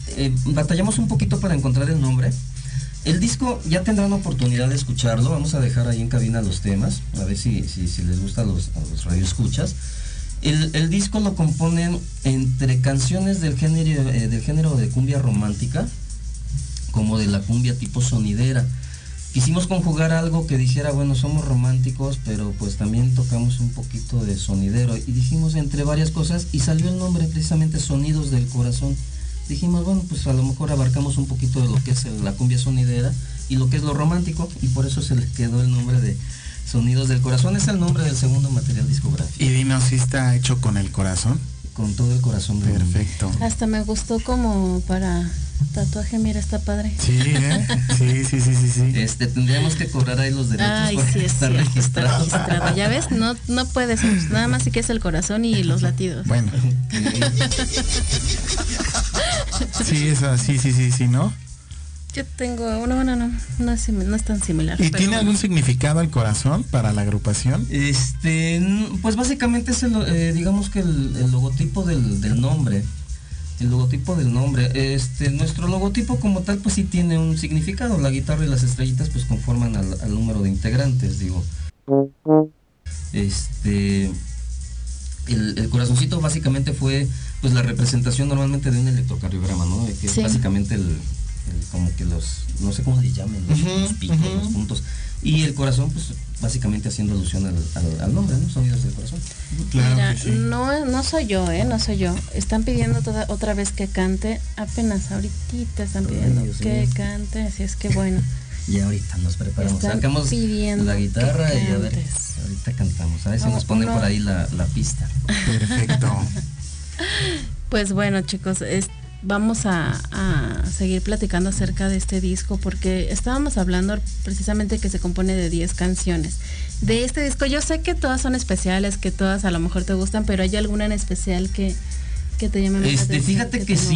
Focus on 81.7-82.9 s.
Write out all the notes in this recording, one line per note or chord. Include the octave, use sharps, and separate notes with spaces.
C#3
D#3